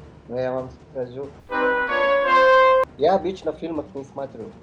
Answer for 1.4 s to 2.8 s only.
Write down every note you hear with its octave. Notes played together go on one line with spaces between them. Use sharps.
G3 C4 D#4 G4 B4
A#3 D4 F4 C#5
C4 F4 C5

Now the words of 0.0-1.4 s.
но я вам скажу.